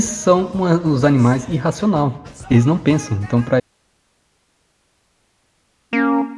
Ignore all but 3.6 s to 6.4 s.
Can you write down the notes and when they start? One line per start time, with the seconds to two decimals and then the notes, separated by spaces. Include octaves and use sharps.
5.93 A#3 C#4